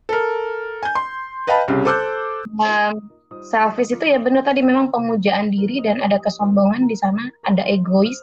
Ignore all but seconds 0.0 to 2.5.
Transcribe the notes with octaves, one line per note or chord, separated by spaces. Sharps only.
A4 A#4
G#5 G6
C6
B4 D#5 F5 G5 A5 B5
C2 C#3 G3
A4 C5 D6 E6 F#6 G6